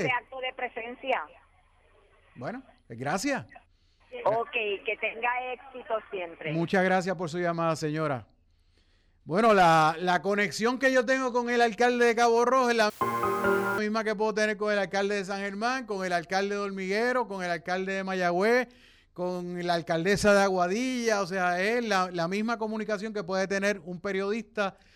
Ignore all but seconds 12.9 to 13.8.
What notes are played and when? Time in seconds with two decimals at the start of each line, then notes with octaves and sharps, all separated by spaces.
13.01 A#2 C6
13.23 G3 D#6
13.44 G3 F6